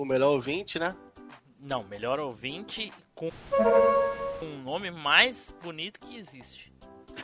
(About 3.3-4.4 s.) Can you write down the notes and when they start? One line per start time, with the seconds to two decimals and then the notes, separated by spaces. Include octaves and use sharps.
3.53 C#5
3.59 A3
3.65 A#4
3.71 C#5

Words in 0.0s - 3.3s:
melhor ouvinte, né? Não, melhor ouvinte com